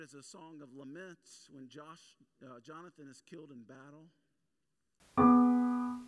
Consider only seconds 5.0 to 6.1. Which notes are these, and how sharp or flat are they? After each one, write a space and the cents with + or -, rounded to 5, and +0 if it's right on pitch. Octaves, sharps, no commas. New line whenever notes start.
B3 +0 G#4 +0 D6 +20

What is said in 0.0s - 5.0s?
is a song of lament when Josh, uh, Jonathan is killed in battle.